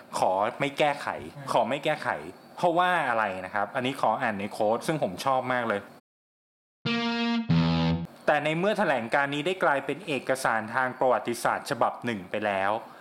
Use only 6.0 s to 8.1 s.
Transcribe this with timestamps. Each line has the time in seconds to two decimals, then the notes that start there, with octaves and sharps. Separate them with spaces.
6.86 A#3
7.50 E2